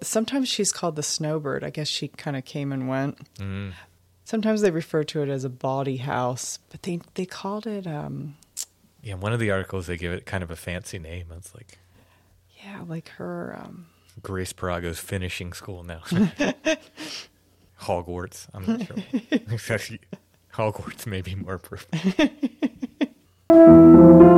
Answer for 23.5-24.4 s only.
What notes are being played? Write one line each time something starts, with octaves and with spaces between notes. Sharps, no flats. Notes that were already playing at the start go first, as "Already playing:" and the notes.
Already playing: E4
E2
F3
F4